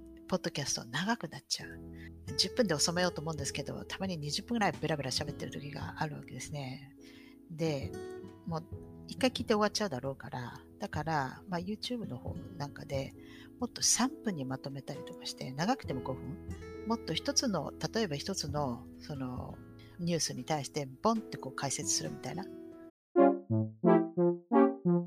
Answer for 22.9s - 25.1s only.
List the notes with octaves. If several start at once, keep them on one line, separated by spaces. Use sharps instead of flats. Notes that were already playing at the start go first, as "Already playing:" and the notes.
G3 C#4 F4
A2
F3 A3 E4 G4
F3
A#3 C#4 G4
F3